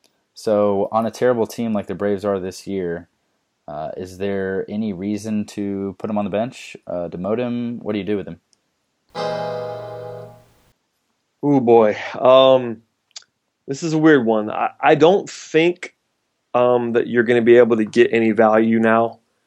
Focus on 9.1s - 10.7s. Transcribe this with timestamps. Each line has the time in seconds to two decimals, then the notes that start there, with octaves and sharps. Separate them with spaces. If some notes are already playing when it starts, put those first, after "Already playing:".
9.15 A#2 E3 G3 G#3 C5 D#5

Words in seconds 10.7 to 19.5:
Oh boy, um, this is a weird one. I, I don't think um, that you're going to be able to get any value now.